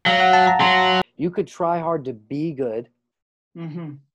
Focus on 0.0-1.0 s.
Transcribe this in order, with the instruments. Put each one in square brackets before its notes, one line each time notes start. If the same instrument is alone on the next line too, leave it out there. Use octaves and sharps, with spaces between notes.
[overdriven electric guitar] F#3 [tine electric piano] F5
[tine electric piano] F#5
A5
A#5
[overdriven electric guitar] F#3 [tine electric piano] C6